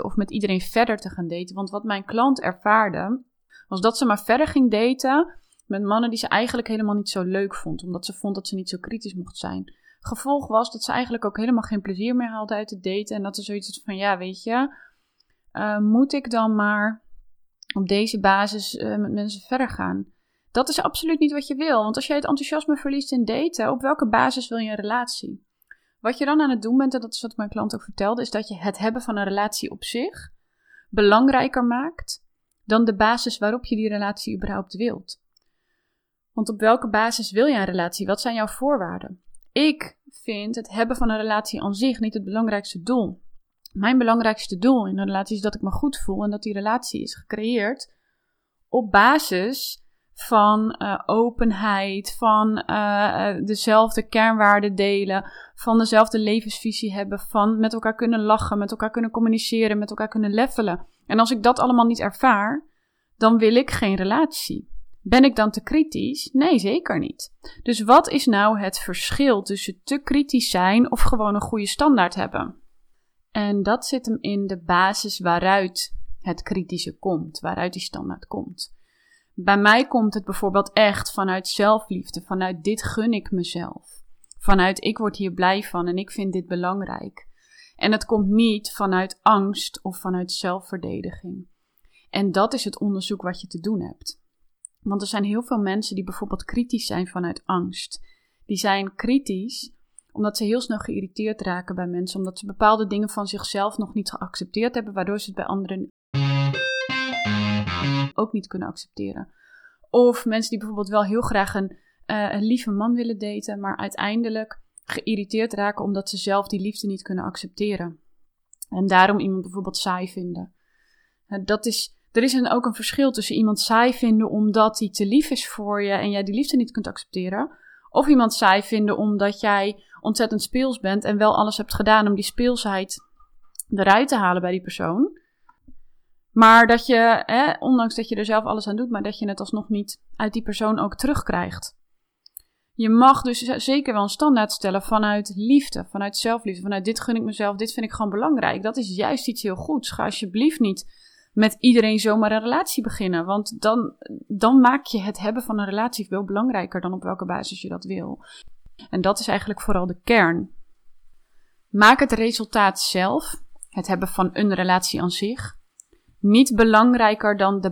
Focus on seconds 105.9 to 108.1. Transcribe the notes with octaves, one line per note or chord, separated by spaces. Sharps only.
C#3
C5
C4
F5
G#2
F2
C#3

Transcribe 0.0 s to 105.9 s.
of met iedereen verder te gaan daten. Want wat mijn klant ervaarde, was dat ze maar verder ging daten met mannen die ze eigenlijk helemaal niet zo leuk vond, omdat ze vond dat ze niet zo kritisch mocht zijn. Gevolg was dat ze eigenlijk ook helemaal geen plezier meer haalde uit het daten en dat ze zoiets had van, ja, weet je, uh, moet ik dan maar op deze basis uh, met mensen verder gaan? Dat is absoluut niet wat je wil. Want als jij het enthousiasme verliest in daten, op welke basis wil je een relatie? Wat je dan aan het doen bent, en dat is wat mijn klant ook vertelde, is dat je het hebben van een relatie op zich belangrijker maakt dan de basis waarop je die relatie überhaupt wilt. Want op welke basis wil je een relatie? Wat zijn jouw voorwaarden? Ik vind het hebben van een relatie aan zich niet het belangrijkste doel. Mijn belangrijkste doel in een relatie is dat ik me goed voel en dat die relatie is gecreëerd op basis van uh, openheid, van uh, dezelfde kernwaarden delen, van dezelfde levensvisie hebben, van met elkaar kunnen lachen, met elkaar kunnen communiceren, met elkaar kunnen levelen. En als ik dat allemaal niet ervaar, dan wil ik geen relatie. Ben ik dan te kritisch? Nee, zeker niet. Dus wat is nou het verschil tussen te kritisch zijn of gewoon een goede standaard hebben? En dat zit hem in de basis waaruit het kritische komt, waaruit die standaard komt. Bij mij komt het bijvoorbeeld echt vanuit zelfliefde, vanuit dit gun ik mezelf. Vanuit ik word hier blij van en ik vind dit belangrijk. En het komt niet vanuit angst of vanuit zelfverdediging. En dat is het onderzoek wat je te doen hebt. Want er zijn heel veel mensen die bijvoorbeeld kritisch zijn vanuit angst. Die zijn kritisch omdat ze heel snel geïrriteerd raken bij mensen, omdat ze bepaalde dingen van zichzelf nog niet geaccepteerd hebben, waardoor ze het bij anderen